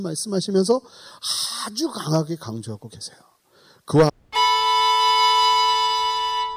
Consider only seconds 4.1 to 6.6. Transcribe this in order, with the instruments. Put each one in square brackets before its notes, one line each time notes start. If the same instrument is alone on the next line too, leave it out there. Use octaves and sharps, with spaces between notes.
[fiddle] A4 B5